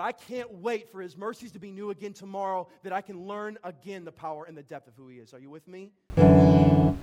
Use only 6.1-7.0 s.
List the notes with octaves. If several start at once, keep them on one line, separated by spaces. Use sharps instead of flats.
F#2 D3 E3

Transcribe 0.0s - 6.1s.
I can't wait for His mercies to be new again tomorrow that I can learn again the power and the depth of who He is. Are you with me?